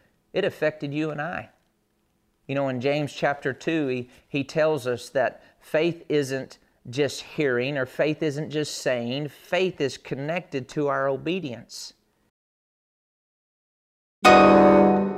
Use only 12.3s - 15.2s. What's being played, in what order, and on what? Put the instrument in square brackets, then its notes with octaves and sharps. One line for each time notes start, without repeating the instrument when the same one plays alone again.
[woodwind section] E2 G#2 D3 [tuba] G3 [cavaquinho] F#4 D#5 D#6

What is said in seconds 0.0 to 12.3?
it affected you and I. You know, in James chapter 2, he, he tells us that faith isn't just hearing or faith isn't just saying, faith is connected to our obedience.